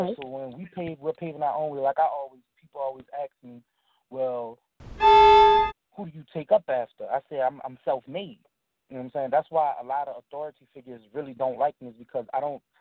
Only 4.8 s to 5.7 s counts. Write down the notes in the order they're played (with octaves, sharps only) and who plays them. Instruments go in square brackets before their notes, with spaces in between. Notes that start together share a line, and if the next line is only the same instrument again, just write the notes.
[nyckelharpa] G#4 A5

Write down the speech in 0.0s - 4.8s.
Right. So when we pave, we're paving our own way. Like I always, people always ask me, well,